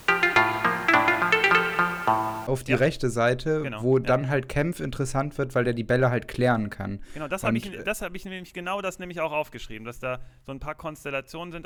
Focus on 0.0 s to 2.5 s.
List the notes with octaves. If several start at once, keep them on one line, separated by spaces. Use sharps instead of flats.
F3 G4
F4
A2 F4
F3 A#3
E4
A2 D4
F4
F3
A4
G4
F3 A4
F3
A2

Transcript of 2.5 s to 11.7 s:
auf die ja. rechte Seite, genau. wo dann halt Kämpf interessant wird, weil der die Bälle halt klären kann. Genau, das habe ich, hab ich nämlich genau das nämlich auch aufgeschrieben, dass da so ein paar Konstellationen sind.